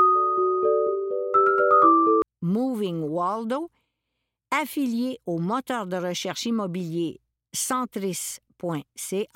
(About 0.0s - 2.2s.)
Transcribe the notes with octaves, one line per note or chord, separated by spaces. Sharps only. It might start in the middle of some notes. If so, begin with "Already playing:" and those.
Already playing: F#4 D#6
A4 D5
F#4
A4 D5
G4
B4 D5
G4 E6
F6
B4 D5 F6
D#6
E4 D6
A4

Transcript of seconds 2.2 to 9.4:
Moving Waldo, affiliés au moteur de recherche immobilier Centris